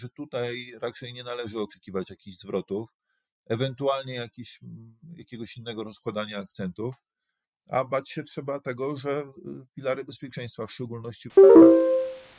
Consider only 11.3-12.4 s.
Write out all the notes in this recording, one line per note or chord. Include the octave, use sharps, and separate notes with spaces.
G4
C#5
A#4
E4
C5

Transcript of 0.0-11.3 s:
że tutaj raczej nie należy oczekiwać jakichś zwrotów, ewentualnie jakiś, jakiegoś innego rozkładania akcentów, a bać się trzeba tego, że y, filary bezpieczeństwa, w szczególności